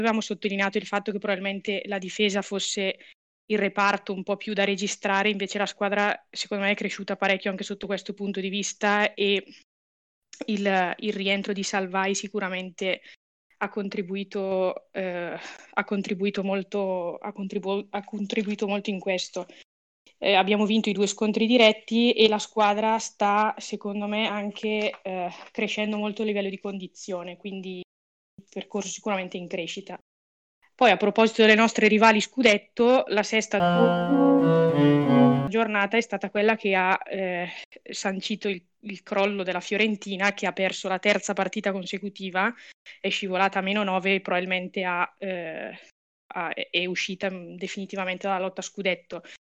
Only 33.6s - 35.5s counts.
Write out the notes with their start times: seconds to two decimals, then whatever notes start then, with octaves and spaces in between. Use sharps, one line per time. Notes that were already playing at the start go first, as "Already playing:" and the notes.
Already playing: F3
33.74 A#3 C4
34.07 B3 C#4
34.39 E3
34.72 D3
35.05 C#3 B3 C#4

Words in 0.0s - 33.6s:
avevamo sottolineato il fatto che probabilmente la difesa fosse il reparto un po' più da registrare, invece la squadra secondo me è cresciuta parecchio anche sotto questo punto di vista e il, il rientro di Salvai sicuramente ha contribuito, eh, ha contribuito, molto, ha contribu- ha contribuito molto in questo. Eh, abbiamo vinto i due scontri diretti e la squadra sta, secondo me, anche eh, crescendo molto a livello di condizione, quindi un percorso sicuramente in crescita. Poi a proposito delle nostre rivali scudetto, la sesta